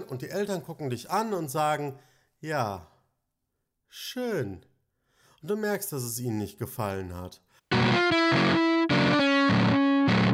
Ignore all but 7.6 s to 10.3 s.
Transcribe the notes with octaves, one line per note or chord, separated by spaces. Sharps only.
B2 G3 A#3 F#4
F#4
F4
E4
C#3 F#3 A#3
C#3 F#3 A#3 D4
C#4
A#2 F#3 A3
A#2 F#3 A3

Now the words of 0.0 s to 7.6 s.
Und die Eltern gucken dich an und sagen, ja, schön. Und du merkst, dass es ihnen nicht gefallen hat.